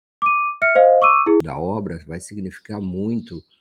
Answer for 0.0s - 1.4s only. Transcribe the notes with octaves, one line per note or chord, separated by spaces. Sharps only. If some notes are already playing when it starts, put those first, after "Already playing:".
D6 D#7
E5 F6 C#7
C5 D#5 F5
C#6 D6 E6 D#7
E4 G#4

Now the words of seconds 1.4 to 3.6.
da obra, vai significar muito